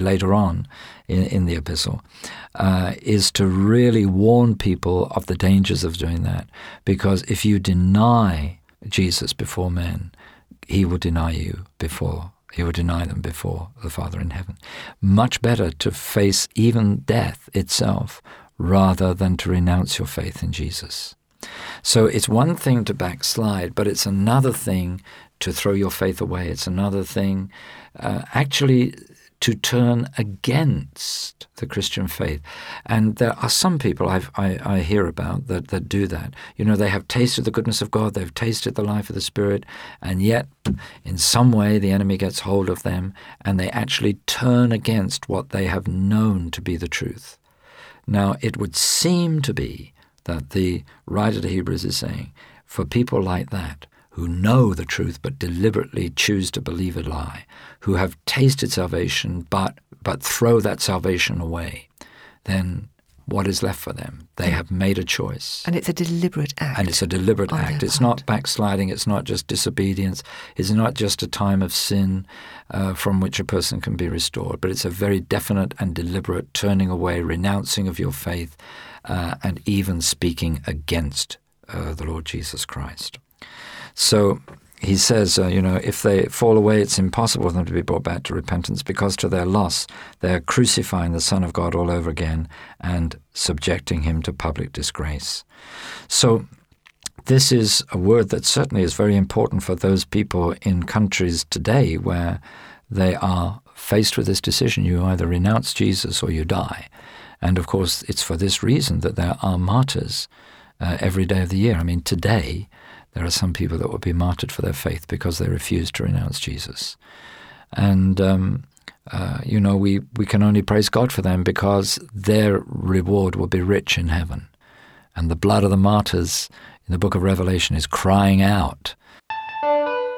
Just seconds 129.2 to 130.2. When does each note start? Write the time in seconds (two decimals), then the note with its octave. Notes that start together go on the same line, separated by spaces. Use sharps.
129.30 A5
129.49 A5
129.63 D4
129.86 B4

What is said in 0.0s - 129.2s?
later on in, in the epistle, uh, is to really warn people of the dangers of doing that. Because if you deny Jesus before men, he will deny you before he will deny them before the Father in heaven. Much better to face even death itself rather than to renounce your faith in Jesus. So it's one thing to backslide, but it's another thing to throw your faith away. It's another thing, uh, actually, to turn against the Christian faith. And there are some people I've, i I, hear about that, that do that. You know, they have tasted the goodness of God, they've tasted the life of the Spirit, and yet in some way the enemy gets hold of them and they actually turn against what they have known to be the truth. Now, it would seem to be that the writer to Hebrews is saying, for people like that, who know the truth but deliberately choose to believe a lie, who have tasted salvation but but throw that salvation away, then what is left for them? They have made a choice. And it's a deliberate act. And it's a deliberate act. It's part. not backsliding. It's not just disobedience. It's not just a time of sin uh, from which a person can be restored, but it's a very definite and deliberate turning away, renouncing of your faith, uh, and even speaking against uh, the Lord Jesus Christ. So he says, uh, you know, if they fall away, it's impossible for them to be brought back to repentance because to their loss, they're crucifying the Son of God all over again and subjecting him to public disgrace. So, this is a word that certainly is very important for those people in countries today where they are faced with this decision. You either renounce Jesus or you die. And of course, it's for this reason that there are martyrs uh, every day of the year. I mean, today, there are some people that will be martyred for their faith because they refuse to renounce Jesus. And, um, uh, you know, we, we can only praise God for them because their reward will be rich in heaven. And the blood of the martyrs in the book of Revelation is crying out